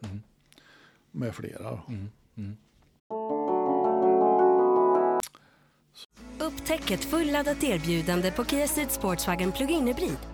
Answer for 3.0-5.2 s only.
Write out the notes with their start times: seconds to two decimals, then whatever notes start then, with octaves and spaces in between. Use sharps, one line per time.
3.10 A3
3.29 D3
3.48 F#3
3.66 C#3
3.84 A3
4.02 F#3
4.21 G#3
4.39 F#4
4.58 B3
4.76 E3
4.95 E4